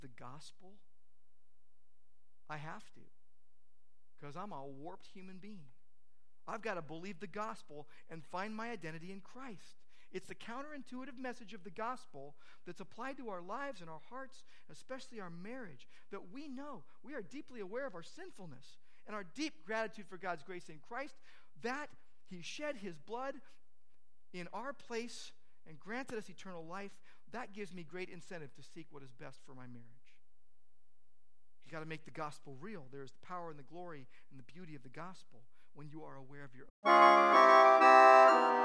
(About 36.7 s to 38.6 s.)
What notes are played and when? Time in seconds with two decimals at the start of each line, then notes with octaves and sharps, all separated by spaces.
36.84 G#3 C#4 F4 G#4 C#6
37.01 C#6
37.16 D6
37.33 C4 E4 G4 C#6
37.48 C#6
37.65 D6
37.80 C4 E4 G4 E6
38.28 B3 D#4 G4 F6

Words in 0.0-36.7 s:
the gospel. I have to because I'm a warped human being. I've got to believe the gospel and find my identity in Christ. It's the counterintuitive message of the gospel that's applied to our lives and our hearts, especially our marriage, that we know we are deeply aware of our sinfulness and our deep gratitude for God's grace in Christ, that He shed His blood in our place and granted us eternal life. That gives me great incentive to seek what is best for my marriage. You got to make the gospel real. There is the power and the glory and the beauty of the gospel when you are aware of your